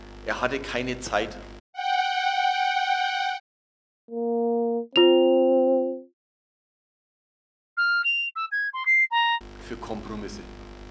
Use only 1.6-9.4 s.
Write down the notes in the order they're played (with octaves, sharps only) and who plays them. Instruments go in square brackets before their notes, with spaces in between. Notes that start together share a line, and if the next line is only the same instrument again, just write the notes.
[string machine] F#5 G5
[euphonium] A#3
[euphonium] C4 [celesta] F4 F7
[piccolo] F6
F7
E6
G#6
C6
C7
A#5